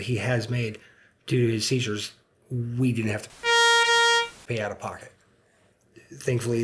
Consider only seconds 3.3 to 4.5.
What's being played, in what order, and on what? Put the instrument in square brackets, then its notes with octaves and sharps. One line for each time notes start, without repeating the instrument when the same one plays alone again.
[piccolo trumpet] A#4
A#4